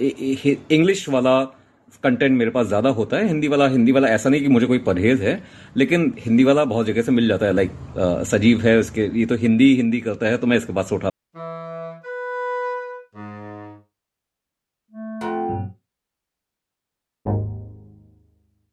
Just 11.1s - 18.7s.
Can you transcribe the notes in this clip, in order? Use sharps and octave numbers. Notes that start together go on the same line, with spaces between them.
E3
B4
G#2
A3
F2 F#5
G2 A#2 F#3
G#1 D#2 G#2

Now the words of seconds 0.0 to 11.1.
इंग्लिश वाला कंटेंट मेरे पास ज़्यादा होता है। हिंदी वाला हिंदी वाला ऐसा नहीं कि मुझे कोई परहेज है लेकिन हिंदी वाला बहुत जगह से मिल जाता है। लाइक सजीव है उसके ये तो हिंदी हिंदी करता है तो मैं इसके पास से उठा